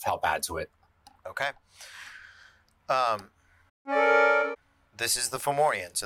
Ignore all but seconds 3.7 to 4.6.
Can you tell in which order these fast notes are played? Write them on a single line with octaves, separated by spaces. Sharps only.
C#4 D5 A4 A#4